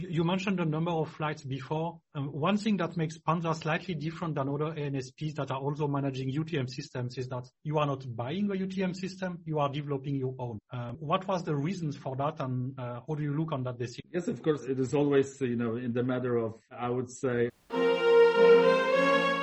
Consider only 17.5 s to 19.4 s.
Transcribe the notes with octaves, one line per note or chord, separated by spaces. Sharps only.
F3 C4 A#4
F3 G#3 C4
C5
F3 A#3 C#4 C#5